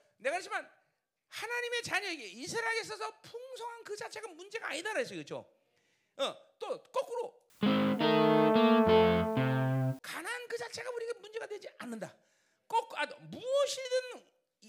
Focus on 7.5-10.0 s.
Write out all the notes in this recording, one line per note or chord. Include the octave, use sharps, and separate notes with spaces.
G#3 C4
A3 D#4 A#4
A#3
F2 A4
C3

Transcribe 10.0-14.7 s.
가난 그 자체가 우리에게 문제가 되지 않는다. 꼭 아, 무엇이든